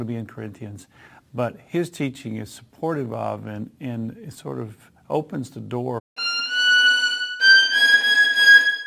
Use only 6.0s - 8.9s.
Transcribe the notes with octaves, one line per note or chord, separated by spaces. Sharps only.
F6
F#6
G6
G#6
G#6
G#6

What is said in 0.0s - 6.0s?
be in Corinthians. But his teaching is supportive of and, and it sort of opens the door